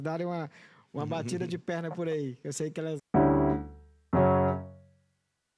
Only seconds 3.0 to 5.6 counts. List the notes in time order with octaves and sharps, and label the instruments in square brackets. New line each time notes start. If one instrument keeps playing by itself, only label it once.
[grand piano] D2 D3 G3 C#4 E4
F#2 C#3 F#3 C#4